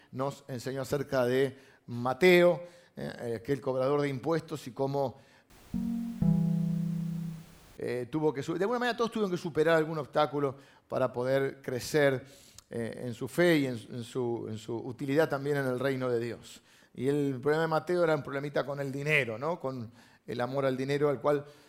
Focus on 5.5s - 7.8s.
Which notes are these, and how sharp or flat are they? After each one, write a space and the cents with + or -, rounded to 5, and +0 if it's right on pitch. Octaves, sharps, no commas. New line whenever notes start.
F#3 +40 A#3 +0
E3 +0 G3 +0